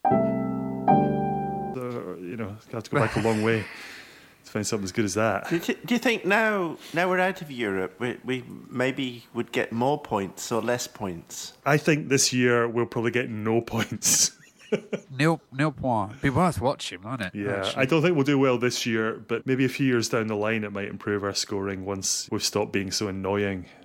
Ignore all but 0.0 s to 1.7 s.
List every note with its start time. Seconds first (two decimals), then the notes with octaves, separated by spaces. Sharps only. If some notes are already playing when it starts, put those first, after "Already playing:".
0.05 G5
0.11 C2 C3 A3 E5
0.88 D2 D3 G3 G5